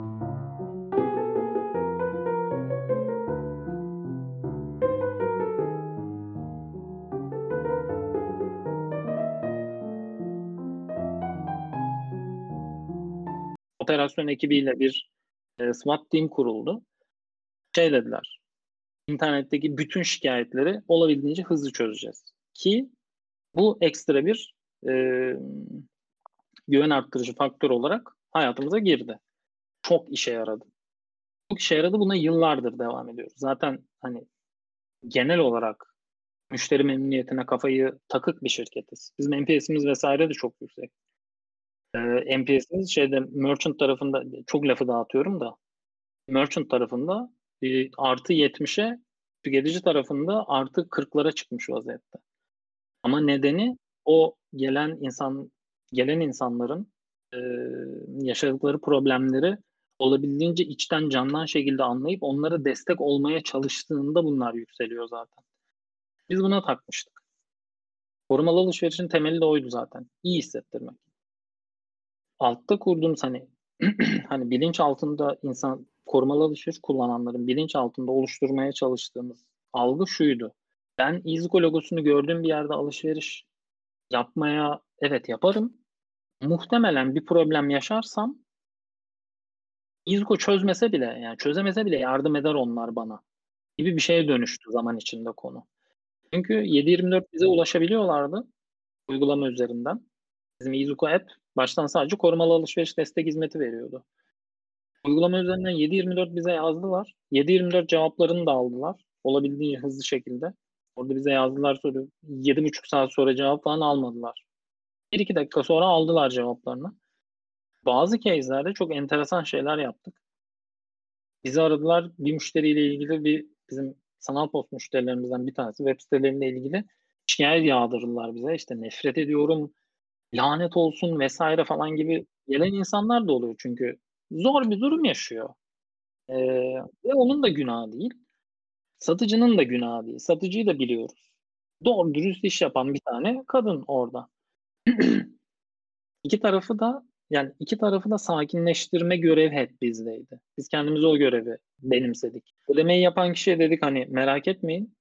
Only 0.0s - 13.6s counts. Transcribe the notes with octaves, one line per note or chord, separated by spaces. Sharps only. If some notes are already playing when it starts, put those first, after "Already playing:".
Already playing: A2
C#2
F#3
G4
B2 G#4
A4
A#3 G#4
G#4
F2 A#4
B4
F3
A#4
C3 C#5
C#5
A3 C5
A#4
D2 B4
F3
C3
D2
G#2 C5
B4
F#3 A#4
A4
D#3 G#4
G#2
D#2
F#3
C#3 G4
A4
D#2 B4
A#4
B4
G2 A4
G#4
F#3
G#4
D#3 A#4
D5
A#3 D#5
E5
A#2 D#5
A3
F3
C4
D#5
F2 E5
F#5
D#3
G5
C3 G#5
F#3
D#2
F3
D3 A5